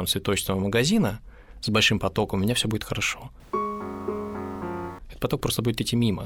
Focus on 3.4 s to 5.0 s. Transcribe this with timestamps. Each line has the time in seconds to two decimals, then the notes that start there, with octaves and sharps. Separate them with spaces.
3.53 G#3 C#6
3.80 F#2
4.07 G#3
4.35 F#2
4.62 F3